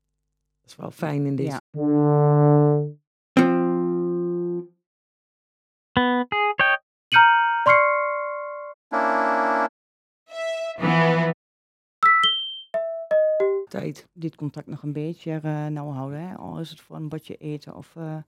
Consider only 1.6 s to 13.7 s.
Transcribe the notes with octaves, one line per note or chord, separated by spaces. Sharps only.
D3
F3 C4
B3
G#4
C#5 D#5 G5
A#5 F6 G6 C#7 D#7 F#7
D5 C6 C#6 F6 C7 C#7
A#3 C#4 D4 E4
E5
E3 F3 B3
E6 B6
G7
E5
D#5
G4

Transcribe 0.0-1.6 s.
dat is wel fijn in deze Ja.